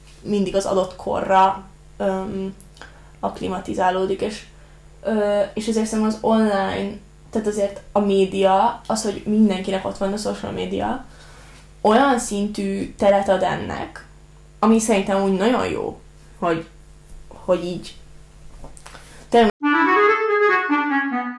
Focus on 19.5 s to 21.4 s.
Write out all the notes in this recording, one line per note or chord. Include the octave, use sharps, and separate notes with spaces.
D4
E4
F#4
G#4
A4
G#4
G#4
F#4
D4
C#4
B3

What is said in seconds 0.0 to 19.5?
mindig az adott korra öm, akklimatizálódik, és, ö, és ezért szerintem az online, tehát azért a média, az, hogy mindenkinek ott van a social média, olyan szintű teret ad ennek, ami szerintem úgy nagyon jó, hogy, hogy így tényleg